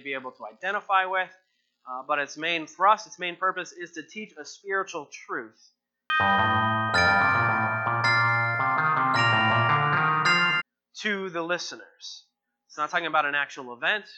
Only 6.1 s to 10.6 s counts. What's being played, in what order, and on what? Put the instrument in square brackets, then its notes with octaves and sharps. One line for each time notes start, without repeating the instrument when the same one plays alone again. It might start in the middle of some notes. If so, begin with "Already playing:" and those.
Already playing: [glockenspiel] D#6 G6 A#6 D#7 G7
[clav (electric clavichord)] G2
A2
[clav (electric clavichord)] F2 [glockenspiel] F6 A6 D7
[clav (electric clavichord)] G2
C3
A#2
A2
A#2
[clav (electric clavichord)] A#2 [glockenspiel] F6 A6 C7
[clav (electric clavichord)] C3
D#3
C3
[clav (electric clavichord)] A#2 [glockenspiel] F6 A#6 D7 F7
[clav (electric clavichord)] A2
A#2
D3
F3
D#3
[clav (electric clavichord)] F3 [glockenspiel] F6 A6 C7 F7